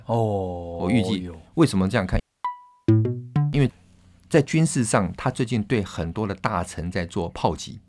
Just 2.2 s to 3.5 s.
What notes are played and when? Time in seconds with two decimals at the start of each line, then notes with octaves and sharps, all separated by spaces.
2.44 B5
2.88 A2
3.05 B2
3.36 D3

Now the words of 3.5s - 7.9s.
因为在军事上，他最近对很多的大臣在做炮击。